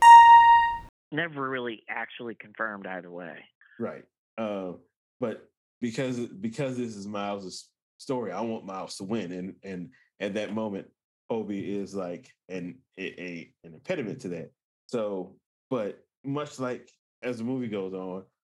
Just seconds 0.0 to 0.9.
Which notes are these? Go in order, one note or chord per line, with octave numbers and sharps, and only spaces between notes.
A#5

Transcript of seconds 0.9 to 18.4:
never really actually confirmed either way. Right. Uh, but because because this is Miles' story, I want Miles to win, and and at that moment, Hobie is like an a, a an impediment to that. So, but much like as the movie goes on,